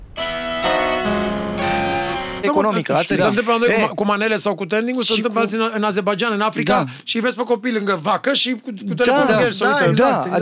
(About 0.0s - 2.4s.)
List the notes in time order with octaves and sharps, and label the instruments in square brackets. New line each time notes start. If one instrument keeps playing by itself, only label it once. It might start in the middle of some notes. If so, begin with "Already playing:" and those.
[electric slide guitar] B3 E4 [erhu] E5
[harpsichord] F3 D4 D#4 [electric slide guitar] B3 [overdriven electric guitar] F#4
[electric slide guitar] F#2 C#3 F3 [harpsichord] G#3
[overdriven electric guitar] F4 C#5 [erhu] G5
[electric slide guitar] F#3 C4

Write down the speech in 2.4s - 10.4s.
economică. Și Asta se e- întâmplă la noi E, cu, cu manele sau cu trending se Și întâmplă cu- alții în, în Azerbaijan, în Africa Da. și îi vezi pe copii lângă vacă și cu, cu telefonul da, da, el, să da, uită. da, exact, exact.